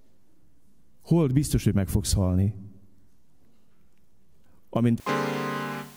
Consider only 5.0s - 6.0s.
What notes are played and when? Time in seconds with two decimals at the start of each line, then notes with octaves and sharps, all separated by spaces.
5.06 D3 G3 A#3 C4 G#4 C6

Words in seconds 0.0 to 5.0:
hold biztos, hogy meg fogsz halni. Amint